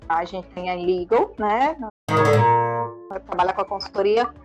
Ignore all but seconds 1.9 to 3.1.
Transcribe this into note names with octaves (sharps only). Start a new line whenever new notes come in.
D#3
C#3
D3
A#2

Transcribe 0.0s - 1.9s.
A gente tem a Legal, né?